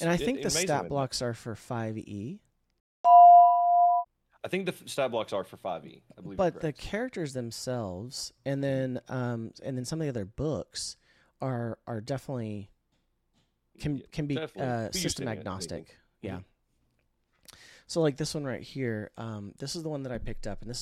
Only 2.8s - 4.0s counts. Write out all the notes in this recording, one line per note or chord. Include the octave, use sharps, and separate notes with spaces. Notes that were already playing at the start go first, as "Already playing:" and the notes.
F5 B5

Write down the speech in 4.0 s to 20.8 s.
I think the f- stat blocks are for five E. I believe. but the characters themselves and then um and then some of the other books are are definitely can can be definitely. uh, system it, agnostic yeah so like this one right here um this is the one that i picked up and this